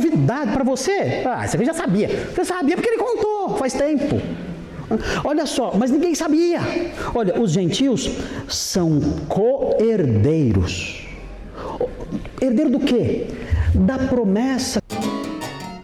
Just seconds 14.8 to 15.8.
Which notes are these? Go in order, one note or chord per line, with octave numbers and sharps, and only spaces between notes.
F2 G#2 G#3 A3 G4
G#3 A#3 B3 C#4 E4 F#4
E3 F#3 D#4 E4 A4
C#3 F#4 D5 F#5 A5 A#5
F#3 F5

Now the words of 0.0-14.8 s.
novidade para você. Ah, você já sabia. Você sabia porque ele contou faz tempo. Olha só, mas ninguém sabia. Olha, os gentios são co-herdeiros. Herdeiro do quê? Da promessa